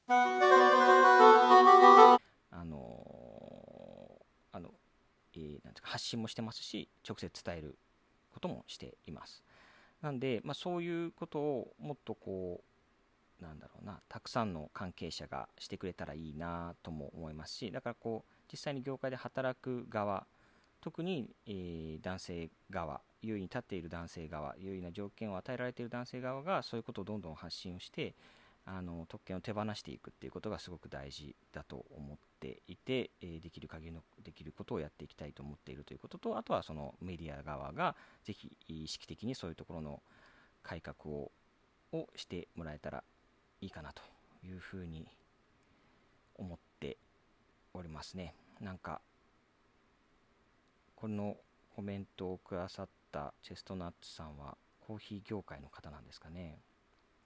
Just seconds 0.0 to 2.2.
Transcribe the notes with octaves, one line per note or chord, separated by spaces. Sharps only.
B3 F#5
F#4
F#4 D5
C5
B3 D5
B3 C5
B4
F#4 C5
F#4 B4
B3 A4
B3
F#4
F#4 G4
B3 G4
B3 A4